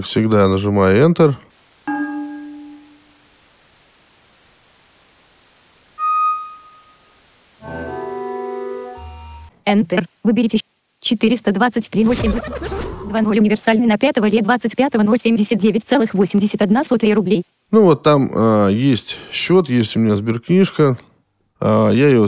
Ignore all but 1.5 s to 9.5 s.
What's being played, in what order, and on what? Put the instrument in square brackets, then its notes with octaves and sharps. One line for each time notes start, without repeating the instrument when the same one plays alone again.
[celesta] D4
[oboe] D#6
[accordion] E2 C3 A3
[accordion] B3 [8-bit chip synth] F#4 G4 A4
[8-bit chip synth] D#2 A#5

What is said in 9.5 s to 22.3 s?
Enter. Выберите щ- 423 070 20 универсальный на 5 лет 25 079,81 сотые рублей. Ну, вот там а, есть счет, есть у меня сберкнижка. А, я ее